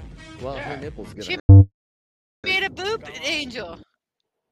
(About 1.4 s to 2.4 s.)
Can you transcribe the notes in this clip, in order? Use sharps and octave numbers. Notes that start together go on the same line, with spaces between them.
G2